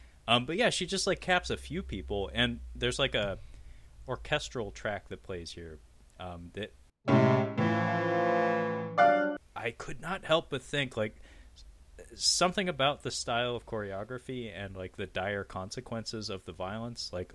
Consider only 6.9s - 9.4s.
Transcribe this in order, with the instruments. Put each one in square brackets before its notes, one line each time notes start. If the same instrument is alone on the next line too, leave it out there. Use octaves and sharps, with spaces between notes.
[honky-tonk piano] A2 C#4 [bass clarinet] C3 [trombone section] G#3
[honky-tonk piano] A2 [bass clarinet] E3 [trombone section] F3 C#4
[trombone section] F#3 G3 D4 [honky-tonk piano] D5 F5 F#6